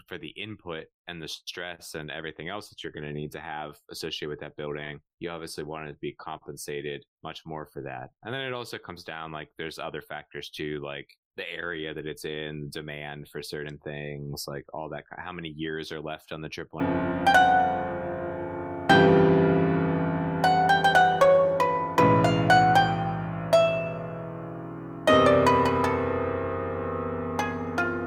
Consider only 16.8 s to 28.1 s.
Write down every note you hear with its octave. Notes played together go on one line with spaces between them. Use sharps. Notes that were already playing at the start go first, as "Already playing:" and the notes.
Already playing: G1 F2 C#3 F3
G5
F#5
G1 F2 C#3 E3 G3 G5
F#5
G5
G5
F#5
C#5
B4
B1 A2 E3 G#3 C#4 B4
F5
F#5
G5
E5
F#1 E2 C3 D#5
D5
B4
B4
A4
G#4
F4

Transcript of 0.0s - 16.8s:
for the input and the stress and everything else that you're going to need to have associated with that building you obviously want to be compensated much more for that. And then it also comes down like there's other factors too like the area that it's in demand for certain things like all that how many years are left on the triple